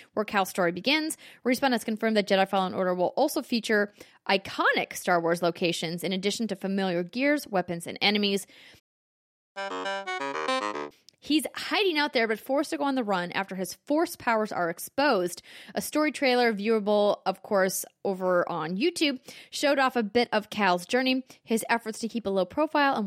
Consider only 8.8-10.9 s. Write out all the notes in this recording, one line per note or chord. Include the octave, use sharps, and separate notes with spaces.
G3
F#2
G3
F#4
C#3
D#2
C4
G#2
D2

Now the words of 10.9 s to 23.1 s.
He's hiding out there, but forced to go on the run after his force powers are exposed. A story trailer, viewable, of course, over on YouTube, showed off a bit of Cal's journey, his efforts to keep a low profile, and